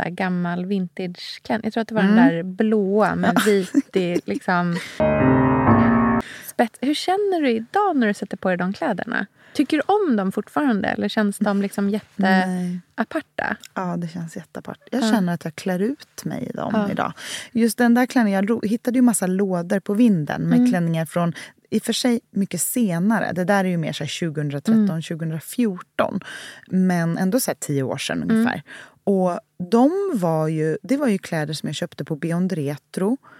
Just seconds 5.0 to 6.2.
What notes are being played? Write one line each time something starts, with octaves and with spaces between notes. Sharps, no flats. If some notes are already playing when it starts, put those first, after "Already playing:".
Already playing: G1 D2 D#5
C3
A#1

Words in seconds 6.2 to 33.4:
spets. Hur känner du idag när du sätter på dig de kläderna? Tycker du om dem fortfarande eller känns de liksom jätteaparta? Ja, det känns jätteapart. Jag känner att jag klär ut mig i dem idag. Just den där klänningen, jag hittade ju massa lådor på vinden med klänningar från i och för sig mycket senare. Det där är ju mer så här 2013, 2014. Men ändå så tio år sedan ungefär. Och de var ju, det var ju kläder som jag köpte på Beyond Retro